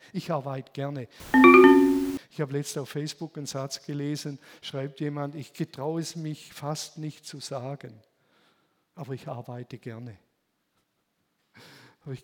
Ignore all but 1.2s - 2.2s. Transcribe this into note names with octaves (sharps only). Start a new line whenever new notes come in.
C4
F4
F#4
C#4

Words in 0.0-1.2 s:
Ich arbeite gerne.